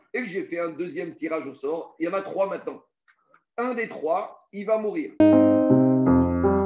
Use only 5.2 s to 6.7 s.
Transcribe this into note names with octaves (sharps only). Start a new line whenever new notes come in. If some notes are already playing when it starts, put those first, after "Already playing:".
Already playing: G#2 D#4
C4
C3
F2
G3